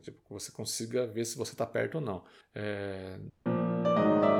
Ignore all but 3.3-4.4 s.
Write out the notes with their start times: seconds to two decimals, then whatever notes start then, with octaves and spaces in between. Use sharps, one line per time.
3.46 A#2 F3
3.85 D5
3.96 G#2 D#3 F#3 D#5
4.22 D5 E5